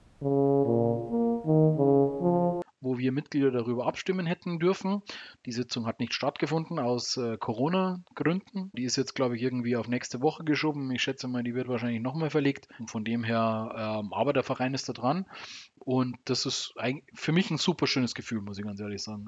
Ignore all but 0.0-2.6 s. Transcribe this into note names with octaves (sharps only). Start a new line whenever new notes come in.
C#3
A#2
A#3
D#3
C#3
F3